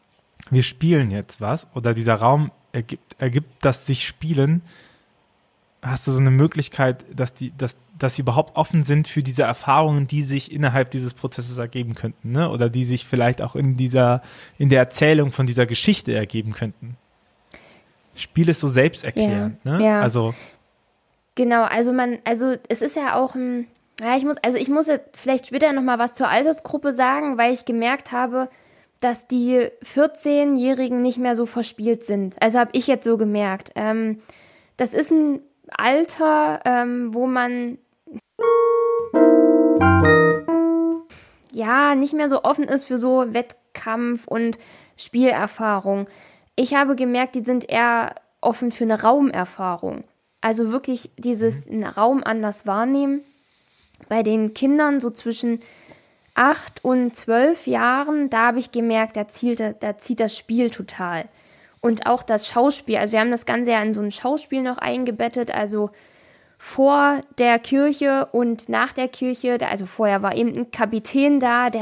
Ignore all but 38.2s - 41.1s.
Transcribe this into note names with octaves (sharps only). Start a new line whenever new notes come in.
A4 A#4 C#6
B3 D#4 E4 A#4 C5 E5
F#2 E4 G5 C6 F6
E3 D4 A#4 D#5 D#6 A#6
E4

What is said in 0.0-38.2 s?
wir spielen jetzt was oder dieser Raum ergibt, ergibt das sich spielen, hast du so eine Möglichkeit, dass die, dass, dass sie überhaupt offen sind für diese Erfahrungen, die sich innerhalb dieses Prozesses ergeben könnten, ne? Oder die sich vielleicht auch in dieser, in der Erzählung von dieser Geschichte ergeben könnten. Spiel ist so selbsterklärend, ja, ne? Ja. Also. Genau, also man, also es ist ja auch ein, ja, ich muss, also ich muss jetzt vielleicht später nochmal was zur Altersgruppe sagen, weil ich gemerkt habe, dass die 14-Jährigen nicht mehr so verspielt sind. Also habe ich jetzt so gemerkt. Ähm, das ist ein Alter, ähm, wo man